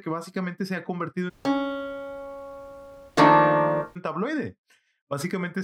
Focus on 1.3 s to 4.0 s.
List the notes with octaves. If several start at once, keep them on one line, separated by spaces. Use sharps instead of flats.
C#4
D#3 F3 A3 A#3 D4 D#4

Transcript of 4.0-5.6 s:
en tabloide. Básicamente